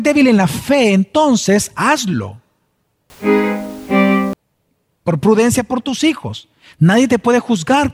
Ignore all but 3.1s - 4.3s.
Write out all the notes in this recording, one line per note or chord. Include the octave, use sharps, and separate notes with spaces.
G#3 C4 D#4 G#4 B4
G3 C4 G4 D5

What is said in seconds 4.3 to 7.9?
Por prudencia por tus hijos. Nadie te puede juzgar